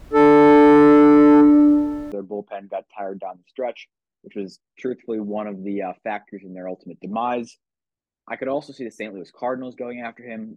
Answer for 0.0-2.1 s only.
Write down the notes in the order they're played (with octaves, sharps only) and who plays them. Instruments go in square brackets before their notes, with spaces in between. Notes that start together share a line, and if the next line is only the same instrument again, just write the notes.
[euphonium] D4 [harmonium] A4